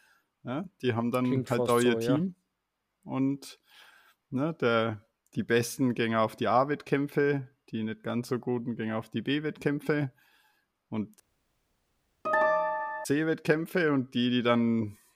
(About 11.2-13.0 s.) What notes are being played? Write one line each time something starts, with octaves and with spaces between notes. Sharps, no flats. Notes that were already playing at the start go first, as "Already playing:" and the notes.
D#5
A5
D6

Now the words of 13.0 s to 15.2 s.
C-Wettkämpfe und die, die dann